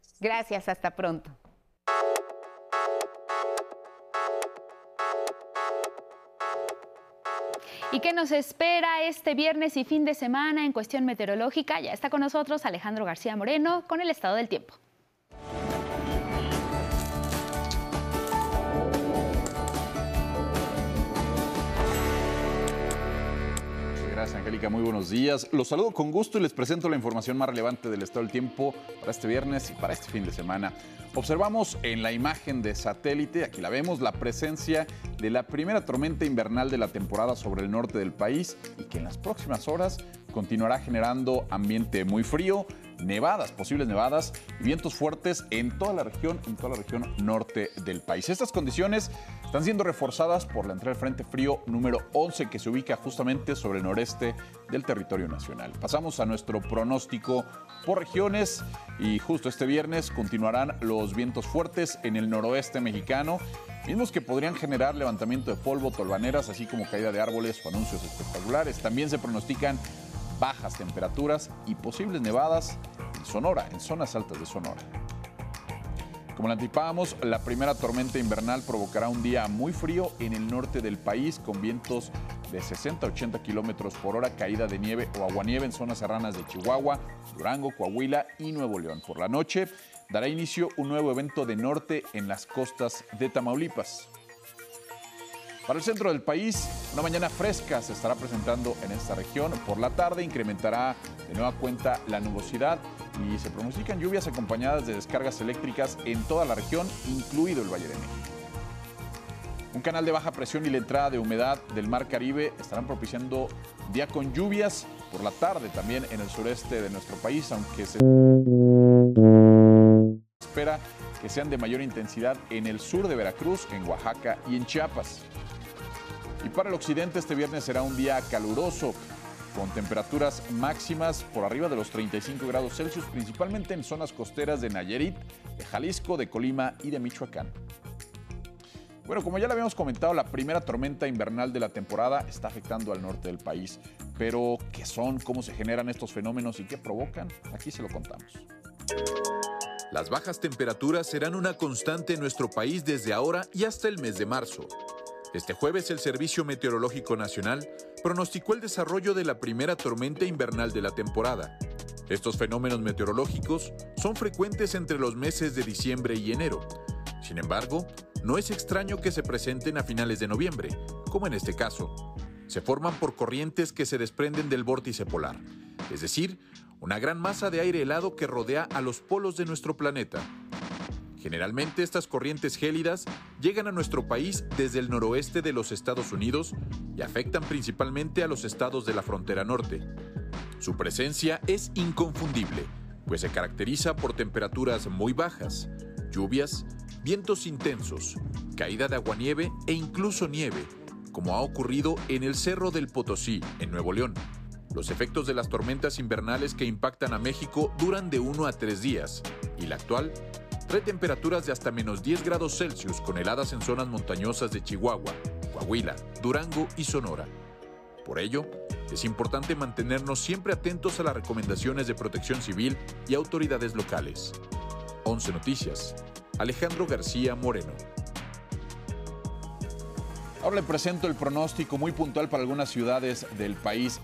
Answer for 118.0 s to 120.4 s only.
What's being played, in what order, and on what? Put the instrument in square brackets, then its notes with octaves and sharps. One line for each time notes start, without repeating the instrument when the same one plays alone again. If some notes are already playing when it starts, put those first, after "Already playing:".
Already playing: [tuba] C3
B2
A2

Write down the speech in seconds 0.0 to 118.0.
Gracias, hasta pronto. ¿Y qué nos espera este viernes y fin de semana en cuestión meteorológica? Ya está con nosotros Alejandro García Moreno con el estado del tiempo. Gracias, Angélica. Muy buenos días. Los saludo con gusto y les presento la información más relevante del estado del tiempo para este viernes y para este fin de semana. Observamos en la imagen de satélite, aquí la vemos, la presencia de la primera tormenta invernal de la temporada sobre el norte del país y que en las próximas horas continuará generando ambiente muy frío, nevadas, posibles nevadas y vientos fuertes en toda la región, en toda la región norte del país. Estas condiciones están siendo reforzadas por la entrada del Frente Frío número 11 que se ubica justamente sobre el noreste del territorio nacional. Pasamos a nuestro pronóstico por regiones y justo este viernes continuarán los vientos fuertes en el noroeste mexicano mismos que podrían generar levantamiento de polvo, tolvaneras, así como caída de árboles o anuncios espectaculares. También se pronostican bajas temperaturas y posibles nevadas en Sonora, en zonas altas de Sonora. Como lo anticipábamos, la primera tormenta invernal provocará un día muy frío en el norte del país con vientos de 60 a 80 kilómetros por hora, caída de nieve o aguanieve en zonas serranas de Chihuahua, Durango, Coahuila y Nuevo León. Por la noche dará inicio un nuevo evento de norte en las costas de Tamaulipas. Para el centro del país, una mañana fresca se estará presentando en esta región. Por la tarde incrementará de nueva cuenta la nubosidad y se pronostican lluvias acompañadas de descargas eléctricas en toda la región, incluido el Valle de México. Un canal de baja presión y la entrada de humedad del Mar Caribe estarán propiciando día con lluvias por la tarde también en el sureste de nuestro país, aunque se